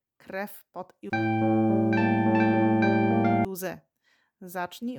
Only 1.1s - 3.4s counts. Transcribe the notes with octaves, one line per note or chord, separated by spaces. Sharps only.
A2 G5
A2
G3
G5
A#3 A5
A2
A5
G5
A2
G3 G5
A#3
F5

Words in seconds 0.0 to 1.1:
krew, pot i